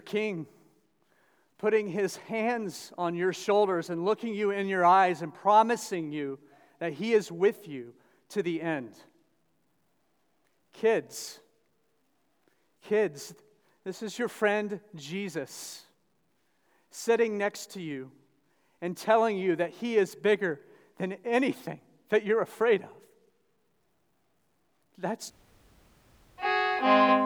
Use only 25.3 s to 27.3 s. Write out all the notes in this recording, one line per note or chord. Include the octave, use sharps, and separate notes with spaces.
F#4 G#4
G#3 C4